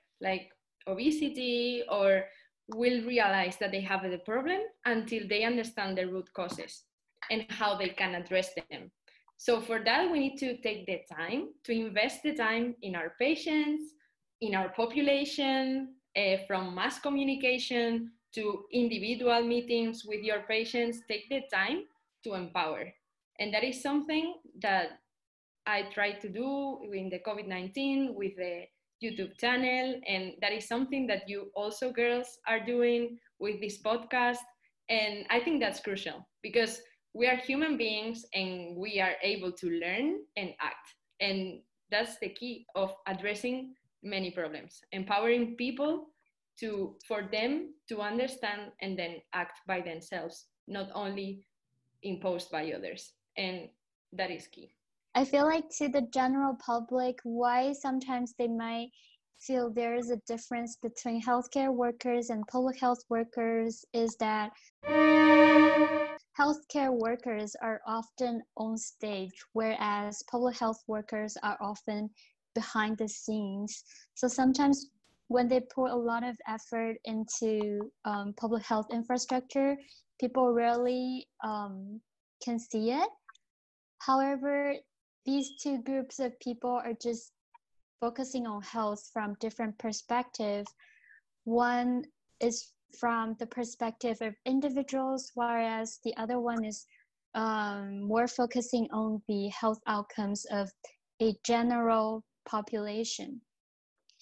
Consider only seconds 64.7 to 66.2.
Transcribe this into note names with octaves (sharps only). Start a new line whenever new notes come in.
D#4 D5